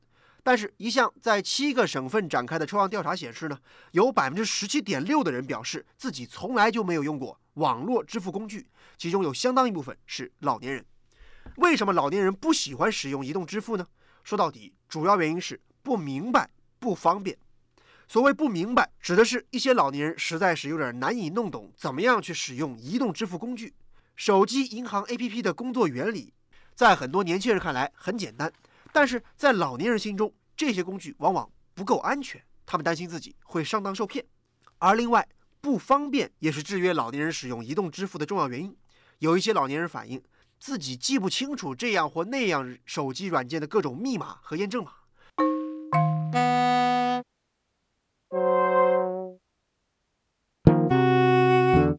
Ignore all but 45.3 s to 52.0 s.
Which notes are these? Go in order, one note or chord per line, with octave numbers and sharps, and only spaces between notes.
D#4 C5
D#3 F5
B3
F#3 C5
D#3 F3 A#3
C3 F#4
E2 D3